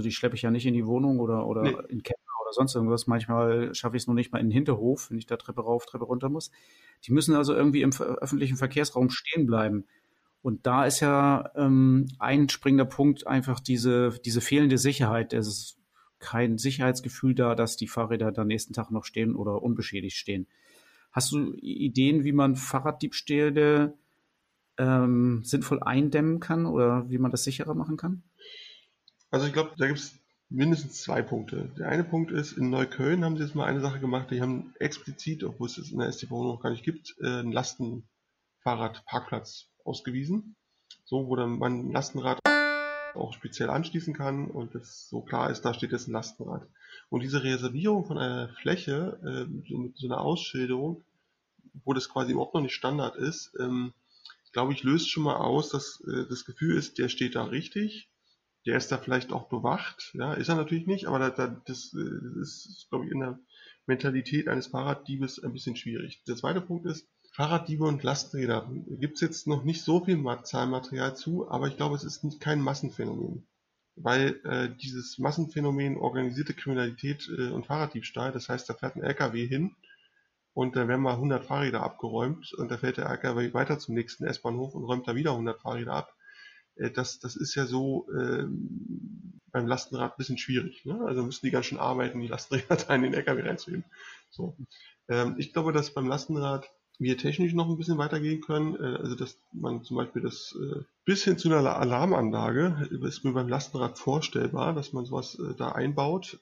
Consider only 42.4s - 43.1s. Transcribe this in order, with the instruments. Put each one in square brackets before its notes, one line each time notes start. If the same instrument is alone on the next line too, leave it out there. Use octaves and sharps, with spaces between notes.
[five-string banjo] D4